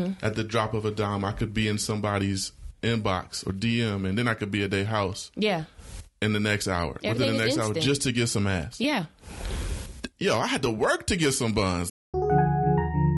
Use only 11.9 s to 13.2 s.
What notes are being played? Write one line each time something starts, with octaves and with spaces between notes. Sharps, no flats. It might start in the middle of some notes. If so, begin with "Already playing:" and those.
D2 F#4
G#4
D3 F3 F#5
G#5
D2
D3 F3
D#2 A#5
D3 F3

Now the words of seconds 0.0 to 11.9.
At the drop of a dime, I could be in somebody's inbox or DM, and then I could be at their house yeah, in the next hour, within the next hour, just to get some ass. yeah, Yo, I had to work to get some buns.